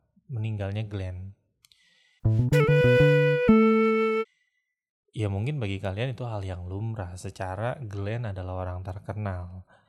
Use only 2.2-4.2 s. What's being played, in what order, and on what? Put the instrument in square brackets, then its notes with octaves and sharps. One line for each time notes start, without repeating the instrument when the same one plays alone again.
[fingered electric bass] A2
B2
[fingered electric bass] D3 [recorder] B4
[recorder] A4
[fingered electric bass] D3 [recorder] B4
[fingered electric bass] B2
D3
[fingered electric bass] A3 [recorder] A4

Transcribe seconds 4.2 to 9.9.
Ya mungkin bagi kalian itu hal yang lumrah secara Glenn adalah orang terkenal.